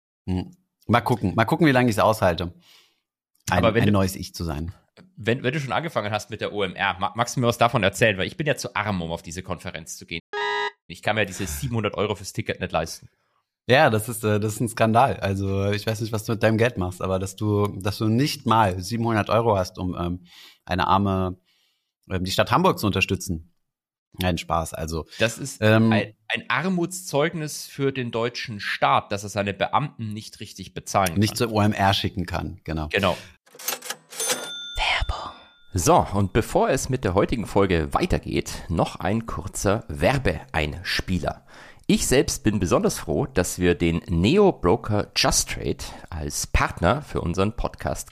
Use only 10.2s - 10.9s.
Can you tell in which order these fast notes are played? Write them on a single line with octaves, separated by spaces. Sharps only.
G#4 A#5 B5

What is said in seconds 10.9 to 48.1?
Ich kann mir diese 700 Euro fürs Ticket nicht leisten. Ja, das ist, äh, das ist ein Skandal. Also ich weiß nicht, was du mit deinem Geld machst, aber dass du, dass du nicht mal 700 Euro hast, um ähm, eine arme, ähm, die Stadt Hamburg zu unterstützen. Nein, Spaß. Also das ist ähm, ein, ein Armutszeugnis für den deutschen Staat, dass er seine Beamten nicht richtig bezahlen kann. Nicht zur OMR schicken kann, genau. Genau. Werbung. So, und bevor es mit der heutigen Folge weitergeht, noch ein kurzer Werbeeinspieler. Ich selbst bin besonders froh, dass wir den Neo-Broker JustTrade als Partner für unseren Podcast